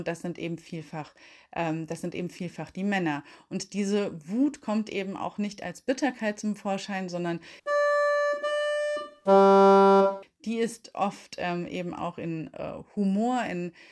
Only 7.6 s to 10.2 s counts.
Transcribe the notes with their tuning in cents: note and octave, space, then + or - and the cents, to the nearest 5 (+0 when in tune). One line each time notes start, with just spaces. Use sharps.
D5 -15
D5 +15
G3 +0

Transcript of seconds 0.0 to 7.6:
Und das sind eben vielfach, ähm, das sind eben vielfach die Männer. Und diese Wut kommt eben auch nicht als Bitterkeit zum Vorschein, sondern